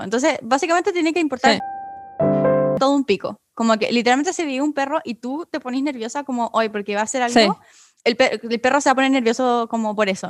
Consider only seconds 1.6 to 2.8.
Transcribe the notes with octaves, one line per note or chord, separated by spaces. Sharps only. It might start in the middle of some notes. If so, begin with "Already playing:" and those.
Already playing: G5
D3 G3 C4 E5
C5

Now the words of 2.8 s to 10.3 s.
todo un pico. Como que literalmente se vive un perro y tú te pones nerviosa como hoy porque va a hacer algo. Sí. El, per- el perro se va a poner nervioso como por eso.